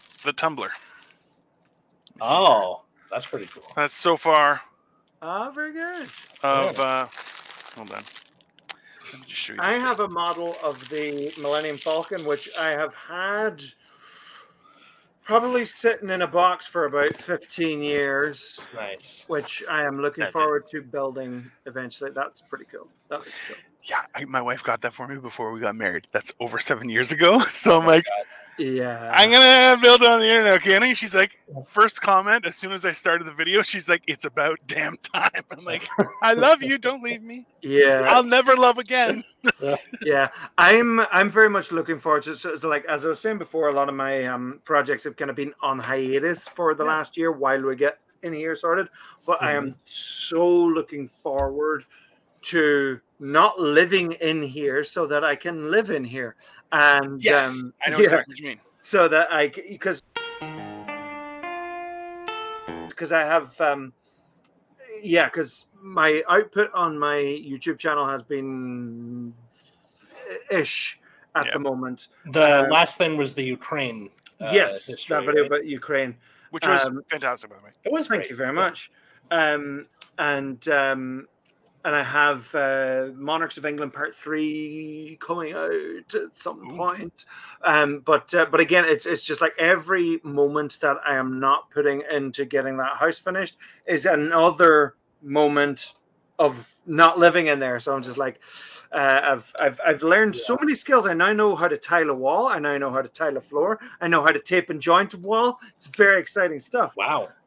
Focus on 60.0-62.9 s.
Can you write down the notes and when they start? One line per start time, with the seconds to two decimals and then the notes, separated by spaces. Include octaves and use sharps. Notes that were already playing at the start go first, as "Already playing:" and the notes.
60.17 A#4
60.42 D#3
60.58 G#2
60.88 D4
61.43 F4
62.28 A4
62.68 E2